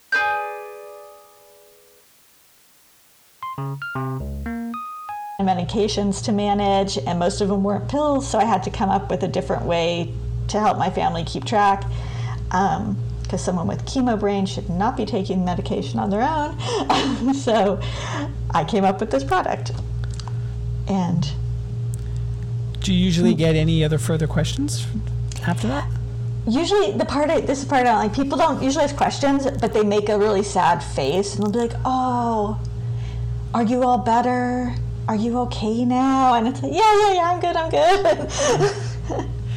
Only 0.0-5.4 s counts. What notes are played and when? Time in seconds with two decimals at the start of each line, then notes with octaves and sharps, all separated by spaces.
0.12 G#4 B4 D5 G6
3.43 C6
3.58 C#3
3.82 F6
3.95 C3
4.20 C#2
4.46 A#3
4.74 D#6
5.09 G#5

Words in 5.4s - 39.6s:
of medications to manage, and most of them weren't pills, so I had to come up with a different way to help my family keep track. Because um, someone with chemo brain should not be taking medication on their own. so I came up with this product. And do you usually get any other further questions after that? Usually the part I, this is part I don't like. People don't usually ask questions but they make a really sad face and they'll be like oh are you all better? Are you okay now? And it's like yeah yeah yeah i'm good i'm good.